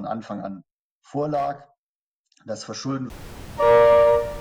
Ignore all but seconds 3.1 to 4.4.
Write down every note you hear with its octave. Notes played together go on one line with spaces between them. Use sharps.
A#4 D5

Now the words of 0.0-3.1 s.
Anfang an vorlag. Das Verschulden